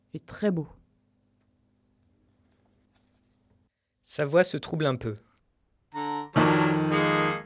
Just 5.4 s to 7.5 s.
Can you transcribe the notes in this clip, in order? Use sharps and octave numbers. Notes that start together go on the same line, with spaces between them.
D3 A#5
F2 D#3 F#3 D4 A#4
G#3 A#3 D#4